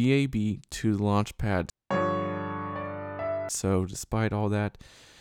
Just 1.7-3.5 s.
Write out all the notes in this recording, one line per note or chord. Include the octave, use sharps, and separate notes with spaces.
G2 D3 F3 C#5
D5
E5